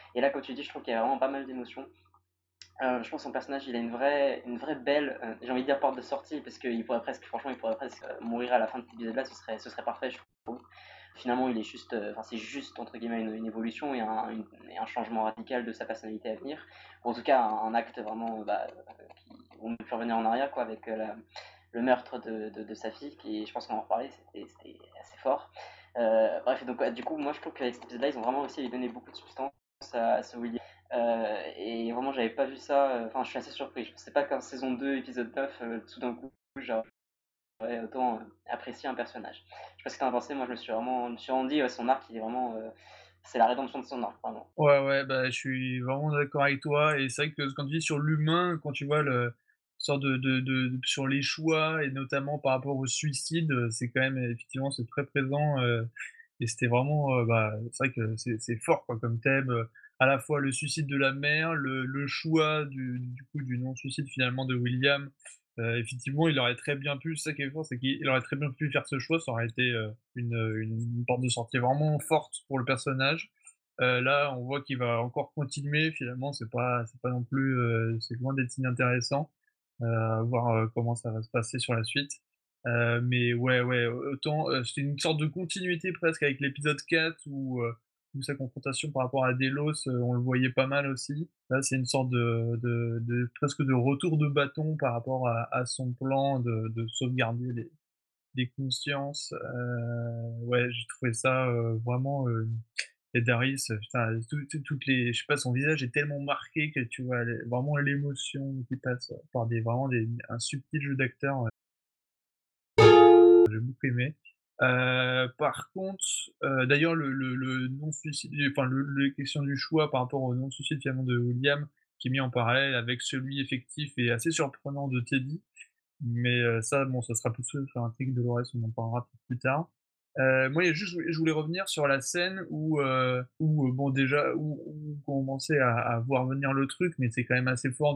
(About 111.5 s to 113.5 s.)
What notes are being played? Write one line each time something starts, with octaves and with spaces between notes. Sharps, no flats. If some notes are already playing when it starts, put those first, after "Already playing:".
F4 G#4 A4